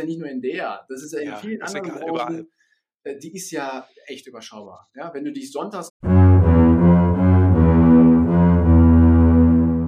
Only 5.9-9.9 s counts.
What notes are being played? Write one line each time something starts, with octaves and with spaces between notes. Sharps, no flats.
F#2
E2
F2
F#2
E2
F2
E2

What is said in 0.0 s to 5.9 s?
nicht nur in der, das ist ja in ja, vielen anderen Branchen, überall. Äh, die ist ja echt überschaubar. Ja, wenn du dich sonntags